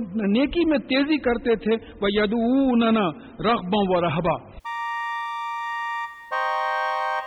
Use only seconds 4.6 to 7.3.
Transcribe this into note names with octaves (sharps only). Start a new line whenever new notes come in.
A#5 D6
C5 D#5 G5 A#5 C#6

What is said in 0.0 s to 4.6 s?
نیکی میں تیزی کرتے تھے وہ یدونا رقبوں و رحبا